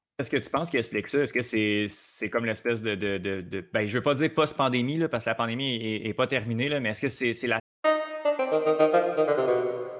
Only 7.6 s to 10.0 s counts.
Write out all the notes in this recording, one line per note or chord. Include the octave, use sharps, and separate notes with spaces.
D#4
D4
C4
D#3
D#3
D#3
F3
D#3
D3
C3
B2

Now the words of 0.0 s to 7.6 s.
Est-ce que tu penses qu'il explique ça? Est-ce que c'est, c'est comme l'espèce de, de, de, ben, je veux pas dire post-pandémie, parce que la pandémie est, est pas terminée, là, mais est-ce que c'est, c'est la